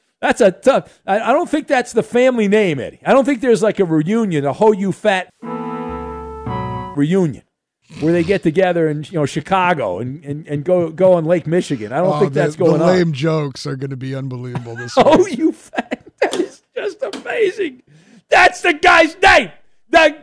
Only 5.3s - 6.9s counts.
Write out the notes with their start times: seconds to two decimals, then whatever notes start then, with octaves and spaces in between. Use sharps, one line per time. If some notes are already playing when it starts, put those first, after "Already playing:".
5.43 E3 A#3 B3 A4
5.88 C#2
6.46 G#2 B2 F#3 B5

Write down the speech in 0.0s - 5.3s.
That's a tough. I, I don't think that's the family name, Eddie. I don't think there's like a reunion, a Ho You Fat